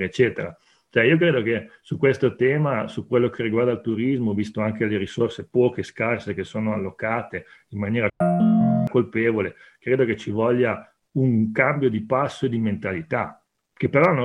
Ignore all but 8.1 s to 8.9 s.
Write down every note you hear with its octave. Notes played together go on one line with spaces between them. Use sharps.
F3 D#5 F5
A3
C3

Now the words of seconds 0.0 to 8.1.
eccetera. Cioè, io credo che su questo tema, su quello che riguarda il turismo, visto anche le risorse poche, scarse che sono allocate in maniera